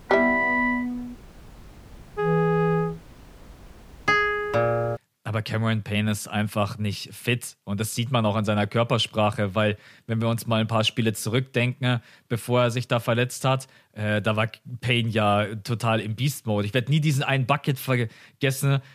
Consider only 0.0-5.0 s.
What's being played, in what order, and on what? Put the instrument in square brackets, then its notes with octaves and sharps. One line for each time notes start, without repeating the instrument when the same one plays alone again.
[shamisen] G3 E4 [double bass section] B3 [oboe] B5
[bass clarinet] E3 [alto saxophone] G#4
[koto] G#4
A#2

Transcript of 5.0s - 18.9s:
Aber Cameron Payne ist einfach nicht fit. Und das sieht man auch an seiner Körpersprache, weil, wenn wir uns mal ein paar Spiele zurückdenken, bevor er sich da verletzt hat, äh, da war Payne ja total im Beast-Mode. Ich werde nie diesen einen Bucket vergessen,